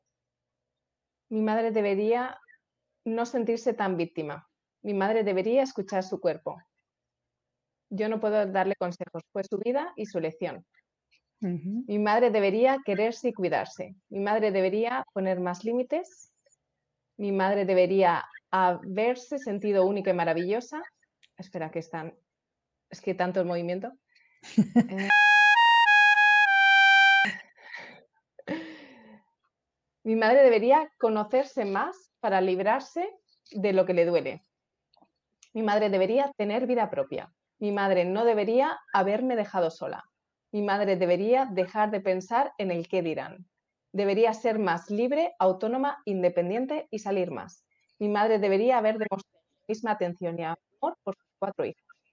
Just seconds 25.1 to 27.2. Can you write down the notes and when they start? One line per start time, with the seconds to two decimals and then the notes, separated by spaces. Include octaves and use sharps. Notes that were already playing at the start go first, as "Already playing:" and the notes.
Already playing: G#5
25.55 A#5
25.86 G#5
26.15 G#5
26.46 G5